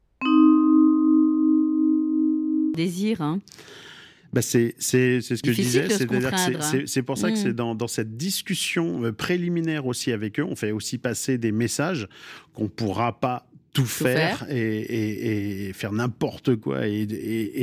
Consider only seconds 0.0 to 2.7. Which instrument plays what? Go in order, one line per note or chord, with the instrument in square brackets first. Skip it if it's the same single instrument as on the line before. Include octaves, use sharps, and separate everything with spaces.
[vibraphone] C4 D#4